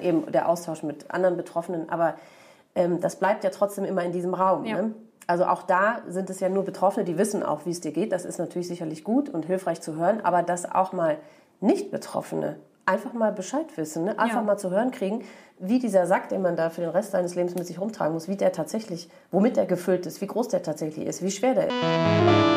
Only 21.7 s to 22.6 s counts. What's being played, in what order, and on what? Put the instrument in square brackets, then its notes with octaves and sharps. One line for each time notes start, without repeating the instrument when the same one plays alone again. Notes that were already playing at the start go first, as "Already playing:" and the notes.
Already playing: [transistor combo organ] B3
E3
G#2
[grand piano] F4
[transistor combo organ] D4 [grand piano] E4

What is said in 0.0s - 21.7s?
Eben der Austausch mit anderen Betroffenen. Aber ähm, das bleibt ja trotzdem immer in diesem Raum. Ja. Ne? Also auch da sind es ja nur Betroffene, die wissen auch, wie es dir geht. Das ist natürlich sicherlich gut und hilfreich zu hören, aber dass auch mal Nicht-Betroffene einfach mal Bescheid wissen, ne? einfach ja. mal zu hören kriegen, wie dieser Sack, den man da für den Rest seines Lebens mit sich rumtragen muss, wie der tatsächlich, womit der gefüllt ist, wie groß der tatsächlich ist, wie schwer der